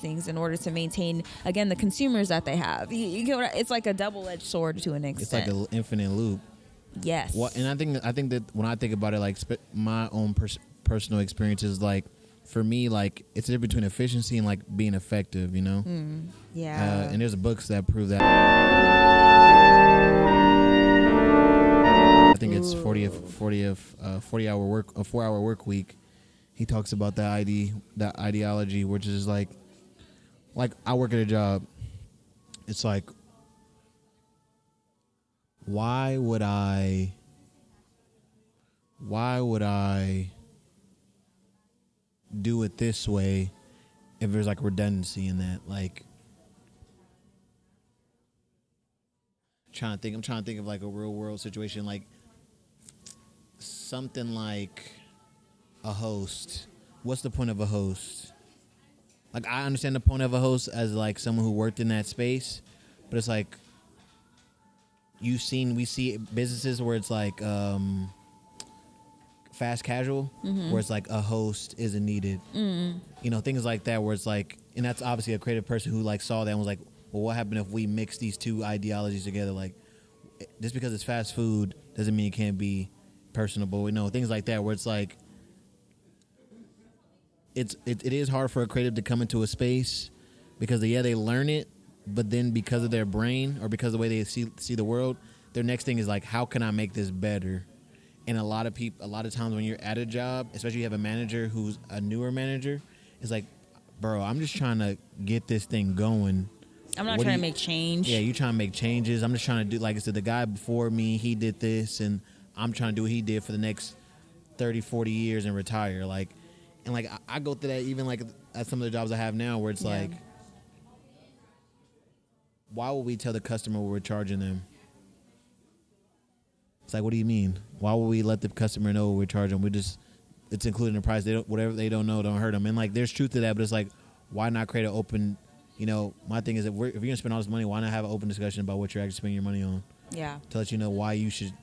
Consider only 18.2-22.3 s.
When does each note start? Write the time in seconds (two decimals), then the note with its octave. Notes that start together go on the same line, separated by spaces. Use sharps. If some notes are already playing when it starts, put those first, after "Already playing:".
Already playing: A#2 F#3 C4 D#4 A5
18.67 F#2 F#3 A3
19.47 D#3 G3 C4 D#4
20.25 A#2 G3 D4 A#5
21.04 F#2 D#3 A3 D4
21.81 A#2 F#3 A3 D4 A#5